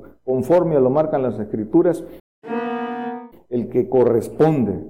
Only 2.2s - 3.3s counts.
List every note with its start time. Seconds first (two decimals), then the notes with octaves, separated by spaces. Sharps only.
2.45 A#3 B3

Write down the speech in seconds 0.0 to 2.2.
conforme a lo marcan las escrituras,